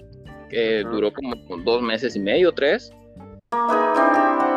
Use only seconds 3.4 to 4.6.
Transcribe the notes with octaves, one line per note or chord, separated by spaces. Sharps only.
A#3
D#4 G#4 B4 E5
C4 D4 E4
G4 E5
C5 F#5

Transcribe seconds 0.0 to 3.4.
que duró como dos meses y medio, tres,